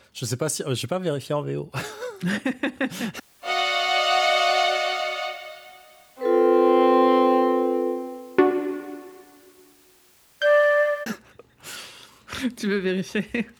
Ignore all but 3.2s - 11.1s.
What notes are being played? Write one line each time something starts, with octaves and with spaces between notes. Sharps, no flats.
F#4 D5 D#5 F5 F#5
C4 F4 A4 B4
D4 F#4
D5 G6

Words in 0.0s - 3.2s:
Je sais pas si. euh, J'ai pas vérifié en VO.